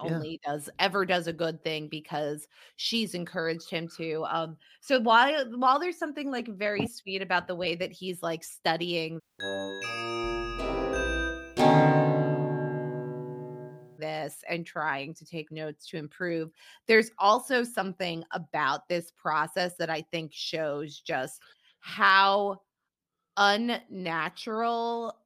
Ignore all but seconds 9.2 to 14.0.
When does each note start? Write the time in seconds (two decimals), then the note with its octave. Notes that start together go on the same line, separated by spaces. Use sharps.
9.40 G2 G#6
9.82 A#2 D#6 D7 E7
10.23 F1
10.58 A1 C3 D#3 C4 E4 B4
10.93 A#1 G6 E7
11.57 B2 D3 D#3 C#4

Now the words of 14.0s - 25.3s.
this and trying to take notes to improve, there's also something about this process that I think shows just how unnatural